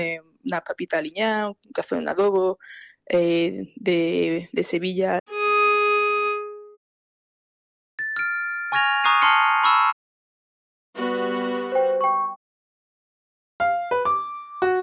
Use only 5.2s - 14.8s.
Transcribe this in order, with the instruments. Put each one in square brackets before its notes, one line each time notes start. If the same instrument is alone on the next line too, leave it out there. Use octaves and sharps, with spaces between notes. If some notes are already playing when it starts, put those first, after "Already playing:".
[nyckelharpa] G#4 D#6
[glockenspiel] A6
F6 D7
G#5 C#6 F6 G#6 A#6 F7
A#5 C#6 D#6 F#6 C7 D#7
A5 C6 F6 C7 C#7
B5 C#6 E6 E7
[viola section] G3 B3 F#4
[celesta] C5 G5
G5 C#6
[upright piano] F5
B4
D6
F#4